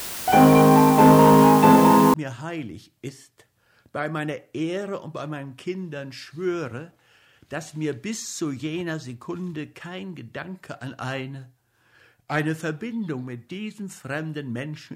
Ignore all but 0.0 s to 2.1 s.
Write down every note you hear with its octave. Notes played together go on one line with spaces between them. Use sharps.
F#5
D#3 G#3 C4 G5
G5
A5
D#3 G#3 C4 A5
A#5
G#5
E3 G#3 C4 A5
A#5